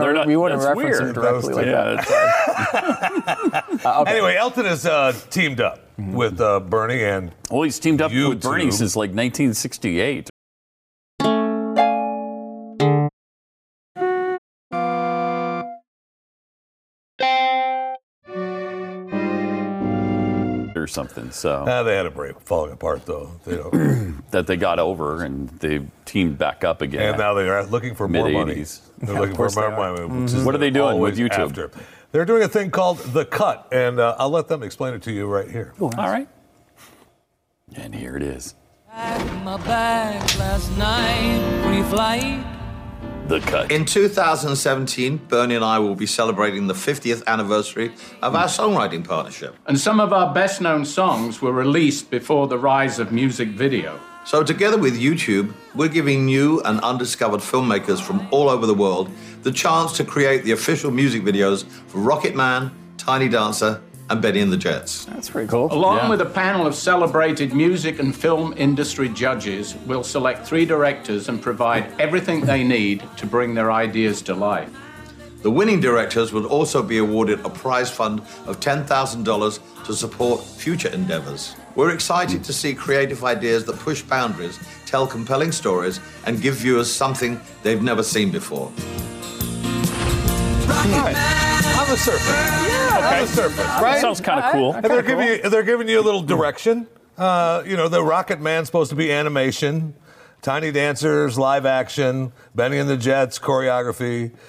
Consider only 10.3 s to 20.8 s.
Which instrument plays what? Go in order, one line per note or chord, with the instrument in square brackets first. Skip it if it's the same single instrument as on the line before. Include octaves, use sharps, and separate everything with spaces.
[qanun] A3 C#4
[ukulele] D5 F5 G#5
[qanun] D3 [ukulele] G#4
[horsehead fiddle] F#4
[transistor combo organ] F3 D6 [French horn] B3 [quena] F5
[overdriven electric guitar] C5 G5
[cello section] F#3 F#4 D5
[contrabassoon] G#2 [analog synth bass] G3 [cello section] F4 C5 D#5
[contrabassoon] B1 [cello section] G#2 F5